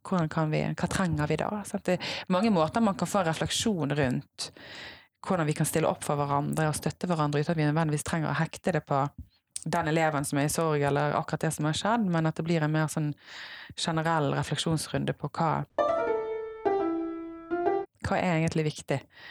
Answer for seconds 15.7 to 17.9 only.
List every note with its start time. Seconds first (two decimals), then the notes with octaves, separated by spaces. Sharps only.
15.78 D5
15.88 E5
15.98 A#4
16.07 A4
16.65 G4
16.80 E4
17.51 F4
17.66 G4